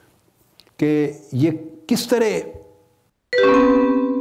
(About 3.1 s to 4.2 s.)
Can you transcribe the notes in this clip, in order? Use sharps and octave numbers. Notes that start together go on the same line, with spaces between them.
B4
G4
C#4
B3
C4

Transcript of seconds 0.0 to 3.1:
کہ یہ کس طرح